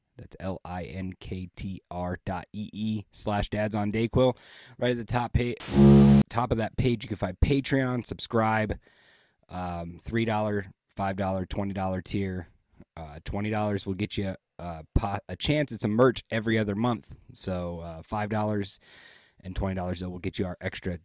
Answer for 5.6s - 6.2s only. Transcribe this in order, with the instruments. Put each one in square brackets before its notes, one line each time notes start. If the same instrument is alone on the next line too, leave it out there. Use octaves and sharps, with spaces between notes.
[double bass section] C#2